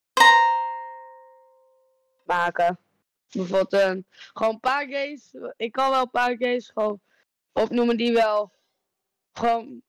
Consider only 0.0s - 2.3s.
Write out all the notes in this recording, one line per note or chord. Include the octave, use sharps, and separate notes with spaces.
C5 A#5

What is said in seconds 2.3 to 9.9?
maken. Bijvoorbeeld uh, gewoon een paar games, ik kan wel een paar games gewoon opnoemen die wel gewoon